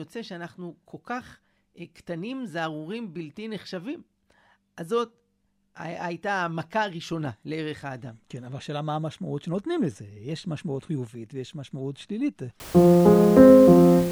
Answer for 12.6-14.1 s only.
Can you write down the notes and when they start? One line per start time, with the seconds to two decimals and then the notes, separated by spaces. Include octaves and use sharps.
12.74 F3
13.05 G#3
13.37 C4
13.67 F3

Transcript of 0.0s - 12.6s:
יוצא שאנחנו כל כך קטנים, זערורים, בלתי נחשבים. אז זאת הייתה המכה הראשונה לערך האדם. כן, אבל השאלה מה המשמעות שנותנים לזה. יש משמעות חיובית ויש משמעות שלילית,